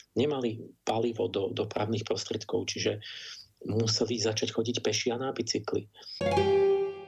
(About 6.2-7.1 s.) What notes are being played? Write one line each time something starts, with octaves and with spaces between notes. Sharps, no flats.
C#5
F5
G#5
G4